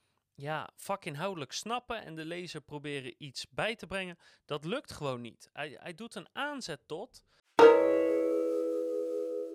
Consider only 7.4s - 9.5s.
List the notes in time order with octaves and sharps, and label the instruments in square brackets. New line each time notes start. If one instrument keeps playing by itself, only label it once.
[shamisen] G#3 A#4 [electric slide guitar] E4 C#5 [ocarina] G#4 [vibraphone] B4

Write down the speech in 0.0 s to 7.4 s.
ja, vakinhoudelijk snappen en de lezer proberen iets bij te brengen, dat lukt gewoon niet. Hij, hij doet een aanzet tot,